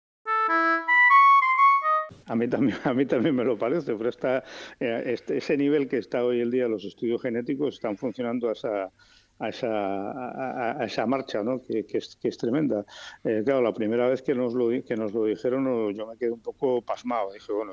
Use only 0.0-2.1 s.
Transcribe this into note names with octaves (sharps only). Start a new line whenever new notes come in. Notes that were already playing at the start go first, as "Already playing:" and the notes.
A4
E4
B5
C#6
C6
C#6
D#5